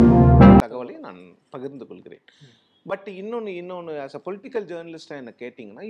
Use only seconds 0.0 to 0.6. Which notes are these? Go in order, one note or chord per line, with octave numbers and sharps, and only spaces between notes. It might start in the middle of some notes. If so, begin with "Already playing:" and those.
Already playing: D2 C3 F3 A#3 F4
A#2 G3 C4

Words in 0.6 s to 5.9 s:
தகவலை நான் பகிர்ந்து கொள்கிறேன். பட் இன்னொன்று இன்னொன்று ஆஸ் அ பொலிட்டிக்கல் ஜேர்னலிஸ்டாக என்ன கேட்டிங்கன்னா